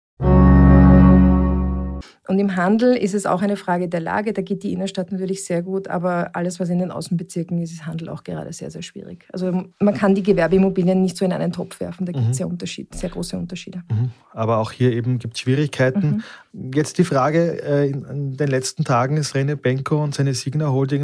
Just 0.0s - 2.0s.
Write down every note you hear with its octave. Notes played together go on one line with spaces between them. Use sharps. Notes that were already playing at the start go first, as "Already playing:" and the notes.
C#2 F#3